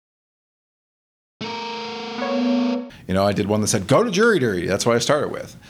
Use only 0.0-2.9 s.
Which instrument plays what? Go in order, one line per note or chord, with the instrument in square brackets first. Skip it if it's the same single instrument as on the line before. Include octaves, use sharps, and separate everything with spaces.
[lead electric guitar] A3 A#4
[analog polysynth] B3 C#5